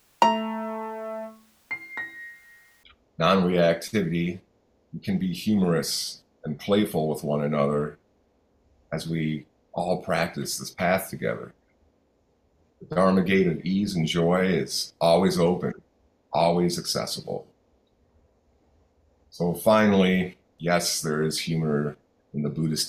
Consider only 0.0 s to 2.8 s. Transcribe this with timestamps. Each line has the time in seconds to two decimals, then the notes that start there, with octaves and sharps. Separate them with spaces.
0.22 A3 A#5
1.71 C7
1.97 A#6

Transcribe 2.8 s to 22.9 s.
non reactivity, we can be humorous and playful with one another as we all practice this path together. The Dharma gate of ease and joy is always open, always accessible. So finally, yes, there is humor in the Buddhist